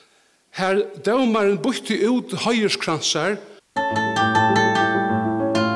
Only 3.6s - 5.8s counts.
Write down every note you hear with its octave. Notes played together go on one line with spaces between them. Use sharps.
C#4 A4
A2
A4
G3
A2 G4
A2 A4
G3
A4
G3
E4 G4
G3
A2
E4
C#4
A2 F4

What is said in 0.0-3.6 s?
Her dømaren bytte ut høyerskransar